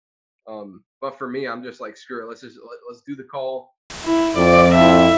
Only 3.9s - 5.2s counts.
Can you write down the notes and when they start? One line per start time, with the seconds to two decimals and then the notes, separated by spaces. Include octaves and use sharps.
4.04 E4
4.37 F2 D5
4.75 E4 E5